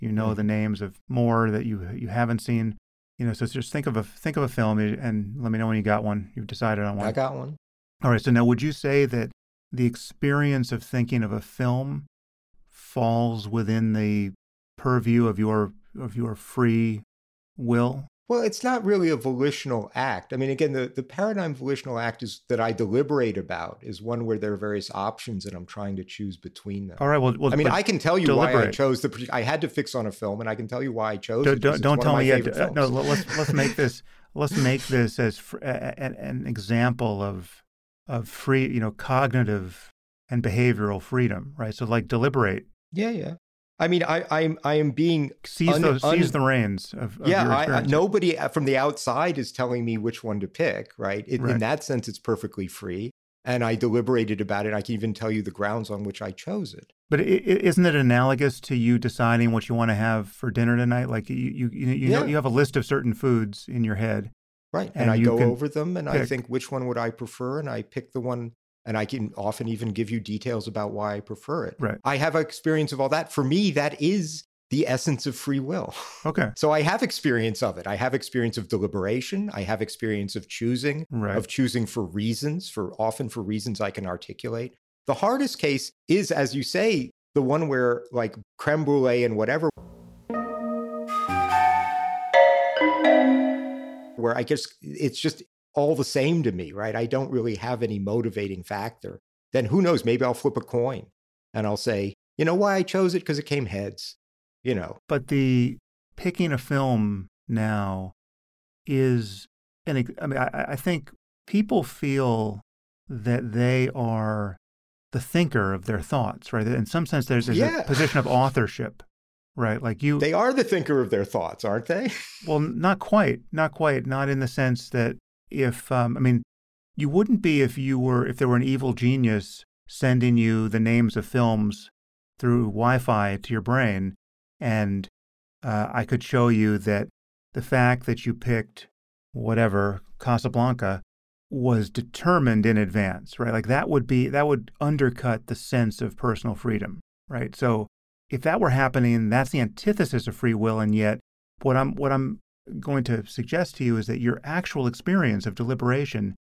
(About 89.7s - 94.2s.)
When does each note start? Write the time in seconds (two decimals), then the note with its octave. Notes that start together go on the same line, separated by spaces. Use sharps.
89.77 A#1
90.30 A#3 D#5
91.09 D#6
91.28 F#2 G5
91.49 F#5 G5 A5
92.34 C#5 D#5 F5 A#5
92.77 D#4 C5
93.04 C4 C#5 D#5 E5 F#5